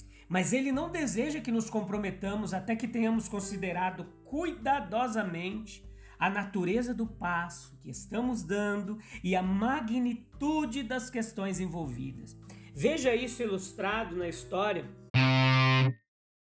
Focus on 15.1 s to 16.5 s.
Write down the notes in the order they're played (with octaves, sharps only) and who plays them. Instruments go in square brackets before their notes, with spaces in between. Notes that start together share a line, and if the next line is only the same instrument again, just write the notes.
[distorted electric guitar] C3